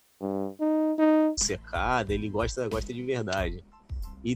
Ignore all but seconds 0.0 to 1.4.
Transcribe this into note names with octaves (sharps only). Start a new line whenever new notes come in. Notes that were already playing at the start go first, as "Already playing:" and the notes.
G2
D#4
D#4